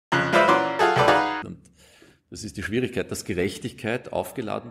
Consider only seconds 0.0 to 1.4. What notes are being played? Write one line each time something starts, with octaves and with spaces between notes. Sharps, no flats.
F2 C#3 F#6
G#3 F4 B4 C5 D5 E5
A#2 E3 C#4 F#4 C6 D6
F4 F#4 G#4 A4
C#2 G3 A4 B4 D5
D#4 F#4 G#4 B4 D5 F5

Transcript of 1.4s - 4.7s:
Und das ist die Schwierigkeit, dass Gerechtigkeit aufgeladen